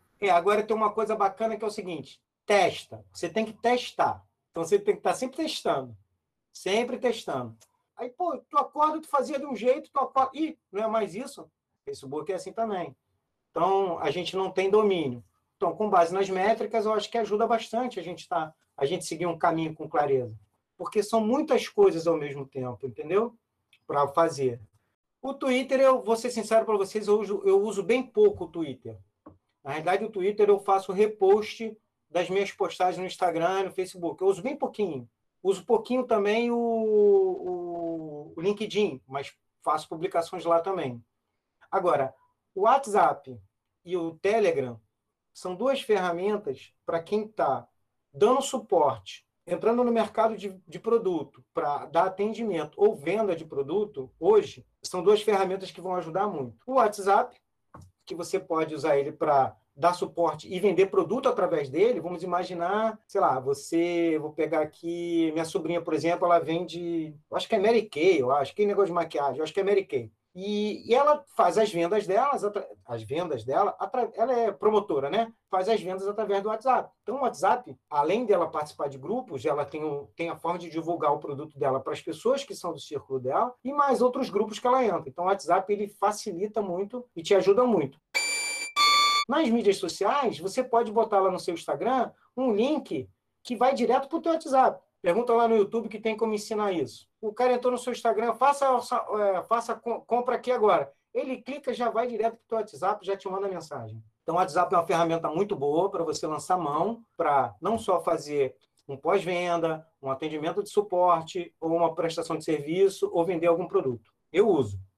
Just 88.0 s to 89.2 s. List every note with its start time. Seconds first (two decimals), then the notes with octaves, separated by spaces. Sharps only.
88.15 D7
88.77 D6 C#7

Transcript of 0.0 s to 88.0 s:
É, agora tem uma coisa bacana que é o seguinte: testa. Você tem que testar. Então você tem que estar sempre testando. Sempre testando. Aí, pô, tu acorda, tu fazia de um jeito, tu acorda. Ih, não é mais isso? Facebook é assim também. Então, a gente não tem domínio. Então, com base nas métricas, eu acho que ajuda bastante a gente tá, a gente seguir um caminho com clareza. Porque são muitas coisas ao mesmo tempo, entendeu? Para fazer. O Twitter, eu vou ser sincero para vocês, eu uso, eu uso bem pouco o Twitter. Na realidade, o Twitter eu faço repost das minhas postagens no Instagram e no Facebook. Eu uso bem pouquinho. Uso pouquinho também o, o, o LinkedIn, mas faço publicações lá também. Agora, o WhatsApp e o Telegram são duas ferramentas para quem está dando suporte entrando no mercado de, de produto para dar atendimento ou venda de produto, hoje, são duas ferramentas que vão ajudar muito. O WhatsApp, que você pode usar ele para dar suporte e vender produto através dele, vamos imaginar, sei lá, você, vou pegar aqui, minha sobrinha, por exemplo, ela vende, acho que é Mary Kay, eu acho, que negócio de maquiagem, eu acho que é Mary Kay. E, e, ela faz as vendas delas, as vendas dela, ela é promotora, né? Faz as vendas através do WhatsApp. Então, o WhatsApp, além dela participar de grupos, ela tem, o, tem a forma de divulgar o produto dela para as pessoas que são do círculo dela e mais outros grupos que ela entra. Então, o WhatsApp ele facilita muito e te ajuda muito.